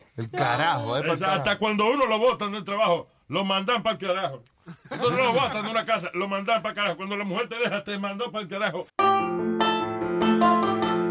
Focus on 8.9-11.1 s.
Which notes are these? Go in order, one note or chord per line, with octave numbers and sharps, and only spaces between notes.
A2 G4
F3
A3
E4 A4
A2
F3
A3 A4
E4 F4
A2 G4
F3 A4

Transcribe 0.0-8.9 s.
El carajo, eh, pa'l Es hasta carajo. cuando uno lo botan del trabajo, lo mandan para el carajo. Cuando lo botan de una casa, lo mandan para el carajo. Cuando la mujer te deja, te mandó para el carajo.